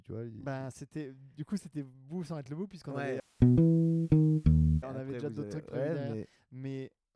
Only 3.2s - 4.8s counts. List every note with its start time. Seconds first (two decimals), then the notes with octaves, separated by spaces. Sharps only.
3.42 B2
3.58 E3
4.12 D#3
4.46 D#2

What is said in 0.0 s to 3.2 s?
Tu vois, il- Ben, c'était du coup c'était bout sans être le bout puisqu'on Ouais,